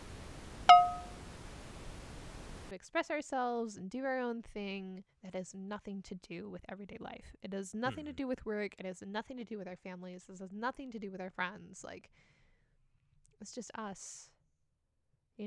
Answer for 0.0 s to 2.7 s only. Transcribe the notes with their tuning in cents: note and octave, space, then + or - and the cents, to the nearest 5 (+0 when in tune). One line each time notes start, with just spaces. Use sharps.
F5 +35 D#6 +30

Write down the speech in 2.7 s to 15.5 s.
express ourselves and do our own thing that has nothing to do with everyday life. It has nothing mm-hmm. to do with work. It has nothing to do with our families. This has nothing to do with our friends. Like, it's just us, you